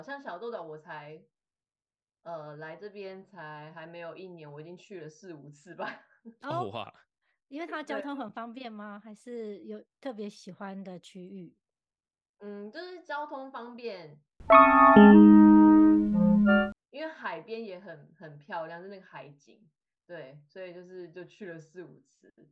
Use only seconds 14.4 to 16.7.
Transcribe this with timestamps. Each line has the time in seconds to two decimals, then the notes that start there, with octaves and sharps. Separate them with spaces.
14.50 C4 C#4 E5 A5 C#6 D#6
14.96 G#3
15.12 D#4
16.11 F3
16.46 F#4 D5 F6